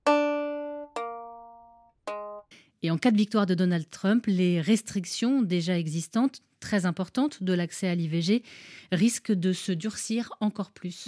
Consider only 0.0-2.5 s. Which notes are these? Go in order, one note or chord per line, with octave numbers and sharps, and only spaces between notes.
D4
A#3
G#3